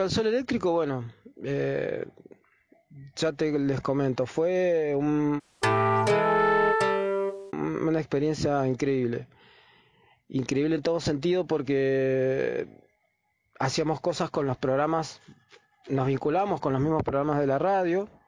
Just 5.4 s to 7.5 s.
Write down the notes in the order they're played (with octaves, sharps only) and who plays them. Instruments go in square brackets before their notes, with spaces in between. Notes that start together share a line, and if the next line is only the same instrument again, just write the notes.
[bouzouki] A2 [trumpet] G4
[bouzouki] E3 G#3 [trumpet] A4
[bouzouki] G3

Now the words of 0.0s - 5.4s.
al sol eléctrico, bueno, eh, ya te les comento, fue un,